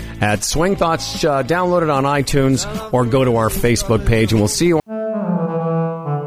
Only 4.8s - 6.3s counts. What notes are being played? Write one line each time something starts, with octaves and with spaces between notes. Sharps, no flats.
A3
G#3
F3
E3
E3
E3
D3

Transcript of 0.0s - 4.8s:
at Swing Thoughts. Uh, download it on iTunes or go to our Facebook page, and we'll see you